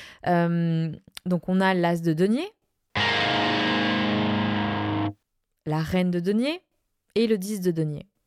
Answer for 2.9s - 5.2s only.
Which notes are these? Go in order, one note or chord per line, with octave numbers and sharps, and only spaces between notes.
G#2 A#3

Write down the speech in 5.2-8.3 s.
la reine de denier et le 10 de denier.